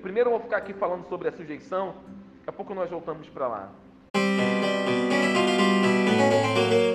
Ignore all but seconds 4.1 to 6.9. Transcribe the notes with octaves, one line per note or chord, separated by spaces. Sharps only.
G3 C4
B2
G3
B2
G3 C#4
E4
B2 F4
F4
G3 F4
B2 E4
A2 B3
C#4
A2 C#4
C4
F#3 A#3
A#3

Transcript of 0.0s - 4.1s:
primeiro eu vou ficar aqui falando sobre a sujeição, daqui a pouco nós voltamos para lá.